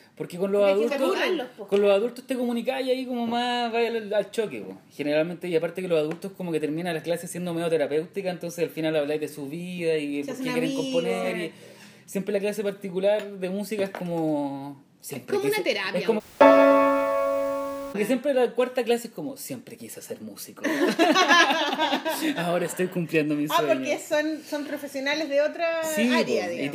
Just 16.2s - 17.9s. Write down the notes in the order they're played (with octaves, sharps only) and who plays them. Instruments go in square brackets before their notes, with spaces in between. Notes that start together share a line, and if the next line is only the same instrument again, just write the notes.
[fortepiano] C#4 E5 A5